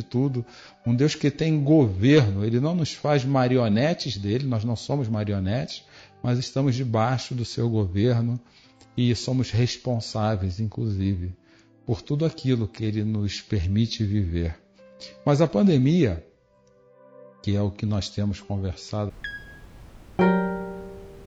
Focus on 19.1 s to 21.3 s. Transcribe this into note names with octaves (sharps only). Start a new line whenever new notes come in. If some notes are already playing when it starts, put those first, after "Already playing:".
G#6
F#3 G3 A#4 G5